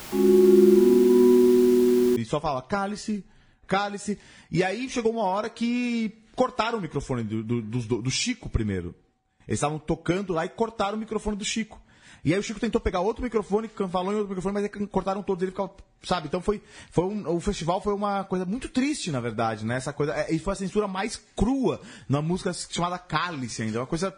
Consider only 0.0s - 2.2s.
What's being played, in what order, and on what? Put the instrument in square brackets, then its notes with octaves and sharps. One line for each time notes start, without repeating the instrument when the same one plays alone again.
[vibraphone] G#3 C#4 F4 F#4
G#3 C#4 F4
B3 F#4
B3 F#4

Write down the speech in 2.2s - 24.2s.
e só fala cálice, cálice. E aí chegou uma hora que cortaram o microfone do, do, do- do Chico primeiro. Eles estavam tocando lá e cortaram o microfone do Chico. E aí o Chico tentou pegar outro microfone, falou em outro microfone, mas aí cortaram todos, ele ficava, sabe? Então foi, foi um, o festival foi uma coisa muito triste, na verdade, né? Essa coisa, é, e foi a censura mais crua na música chamada Cálice ainda. Uma coisa,